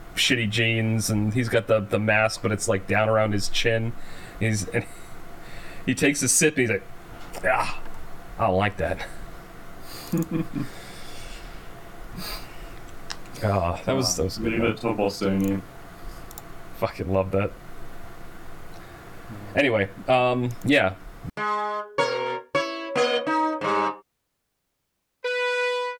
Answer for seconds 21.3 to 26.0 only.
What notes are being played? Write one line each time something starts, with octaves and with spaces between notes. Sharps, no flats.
G#3
B2 A#4 C#5
E4 C#5
A#3 D#5
D#4
G#2 G3
B4